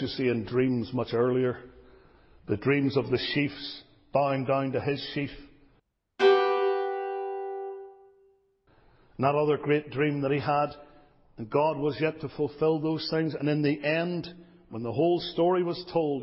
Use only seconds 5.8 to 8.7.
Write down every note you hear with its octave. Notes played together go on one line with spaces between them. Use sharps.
F#4 G4 B4 B5